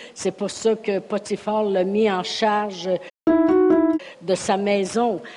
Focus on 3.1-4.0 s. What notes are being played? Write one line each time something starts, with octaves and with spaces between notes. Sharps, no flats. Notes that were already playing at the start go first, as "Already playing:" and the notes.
D#4 E4
D#4 F#4
D#4
E4
D#4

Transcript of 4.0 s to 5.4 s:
de sa maison.